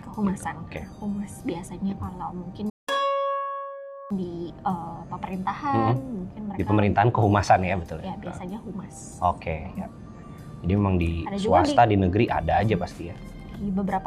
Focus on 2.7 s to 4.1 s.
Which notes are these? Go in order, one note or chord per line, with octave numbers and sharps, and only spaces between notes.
C#5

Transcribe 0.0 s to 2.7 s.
Kehumasan. Oke. Humas biasanya kalau mungkin